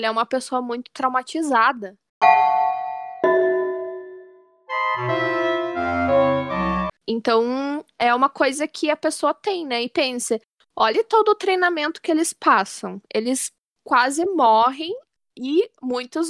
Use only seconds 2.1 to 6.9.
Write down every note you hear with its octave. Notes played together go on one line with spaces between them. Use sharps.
F5 F#5 A5 C#6
F#4 D#5 E5
C5 D#5 A5 B5 C6
B2
E4 F4 C5 E5
F2 C4 F5
C#3 C4 E4 C#5
C2 F#3 E4 D#5 A5 D6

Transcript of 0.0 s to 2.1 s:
ele é uma pessoa muito traumatizada.